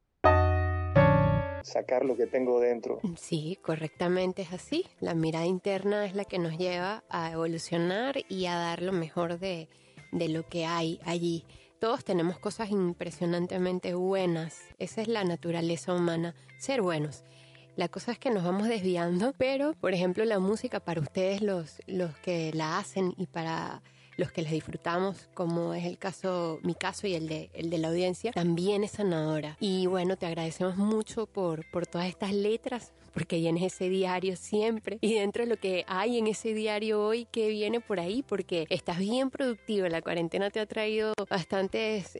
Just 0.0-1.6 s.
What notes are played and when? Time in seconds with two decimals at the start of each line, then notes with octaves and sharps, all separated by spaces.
0.24 F2 F#4 D#5 A5
0.96 A1 D3 F3 C#4 D4 C#5